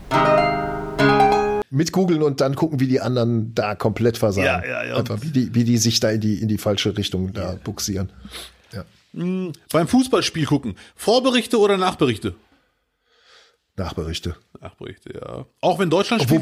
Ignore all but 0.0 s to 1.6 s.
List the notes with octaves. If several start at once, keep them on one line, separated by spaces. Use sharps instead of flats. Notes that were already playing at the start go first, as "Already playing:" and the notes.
C3 D#3 G#3
D#5
F5
C#3 G#3
G#5
G5
G#5